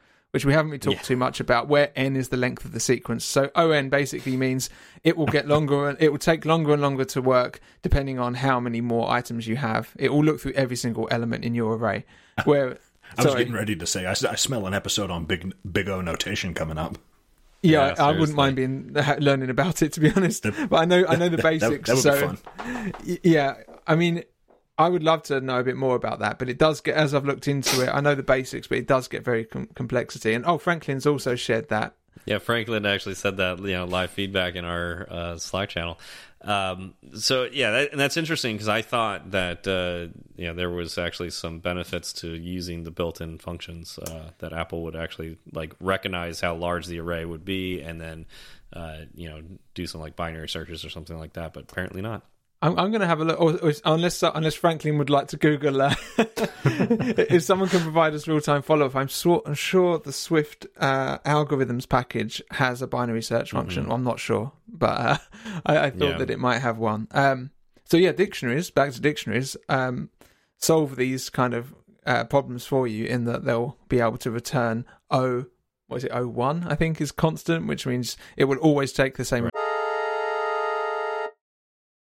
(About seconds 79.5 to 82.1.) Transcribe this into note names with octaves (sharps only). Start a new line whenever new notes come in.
G#4 A4 D#5 F5 A#5